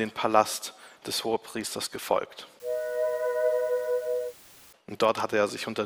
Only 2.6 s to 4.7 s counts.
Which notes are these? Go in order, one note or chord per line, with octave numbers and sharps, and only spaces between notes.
B4 D#5